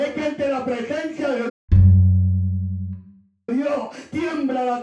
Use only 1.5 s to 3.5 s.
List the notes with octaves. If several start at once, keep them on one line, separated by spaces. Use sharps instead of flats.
F#2 G3